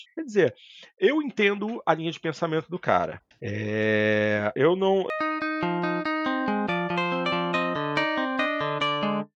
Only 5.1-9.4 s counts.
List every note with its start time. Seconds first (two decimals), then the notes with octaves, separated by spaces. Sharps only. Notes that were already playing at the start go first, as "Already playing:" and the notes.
Already playing: D#5
5.21 D#4
5.42 D#4
5.63 F3
5.83 D#4
6.05 D#4
6.26 C4
6.48 G#3
6.69 F3 D5
6.90 F3
6.98 C5
7.12 C4
7.26 D5
7.32 F3
7.54 C4 D#5
7.76 D3
7.97 D#4 D5
8.18 C4
8.39 D4 D#5
8.61 D3
8.81 D3 D5
9.03 G#3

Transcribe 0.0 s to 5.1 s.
Quer dizer, eu entendo a linha de pensamento do cara. É, eu não.